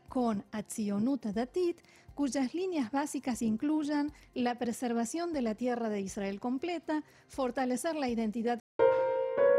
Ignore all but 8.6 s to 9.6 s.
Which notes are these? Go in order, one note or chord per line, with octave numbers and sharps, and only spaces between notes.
A#4 C5
B4 C#5